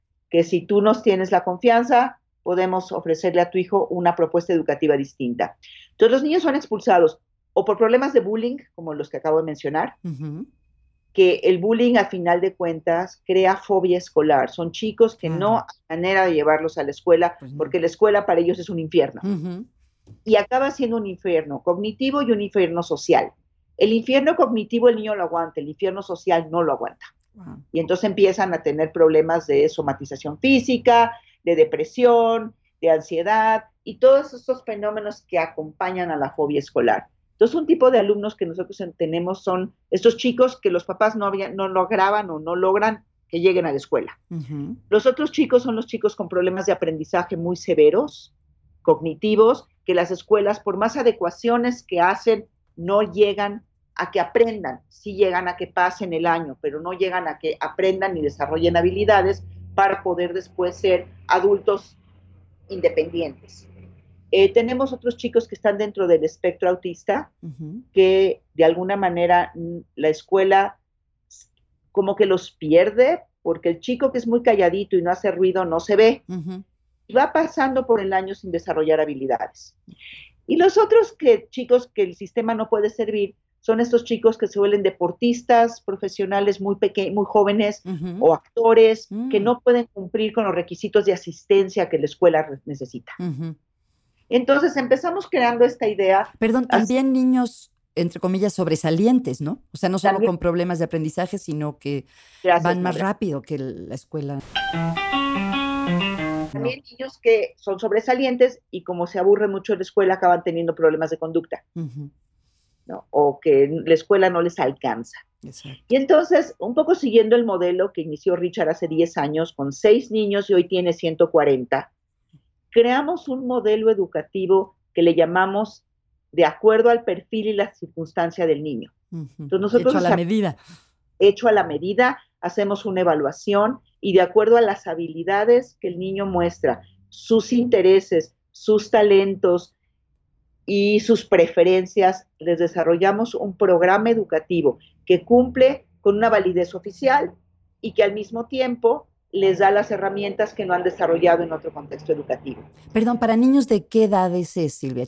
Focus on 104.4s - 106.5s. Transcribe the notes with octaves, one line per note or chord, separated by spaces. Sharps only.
G5
E3
G4
C#4
G3
C#4
F3
G3
D#3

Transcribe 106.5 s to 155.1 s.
También niños que son sobresalientes y como se aburren mucho de la escuela acaban teniendo problemas de conducta. O que la escuela no les alcanza. Y entonces, un poco siguiendo el modelo que inició Richard hace 10 años con seis niños y hoy tiene 140, creamos un modelo educativo que le llamamos de acuerdo al perfil y la circunstancia del niño. Entonces nosotros hecho a la medida. Hecho a la medida, hacemos una evaluación y de acuerdo a las habilidades que el niño muestra, sus intereses, sus talentos, y sus preferencias, les desarrollamos un programa educativo que cumple con una validez oficial y que al mismo tiempo les da las herramientas que no han desarrollado en otro contexto educativo. Perdón, ¿para niños de qué edades es, Silvia?